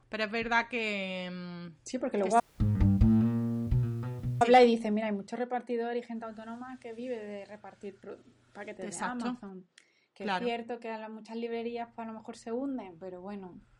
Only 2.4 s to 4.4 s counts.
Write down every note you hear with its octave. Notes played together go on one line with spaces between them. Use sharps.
G#2
F#2
G2
A2
A#2
B2
A#2
B2
B2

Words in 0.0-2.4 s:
Pero es verdad que... mm, Sí, porque que luego sí.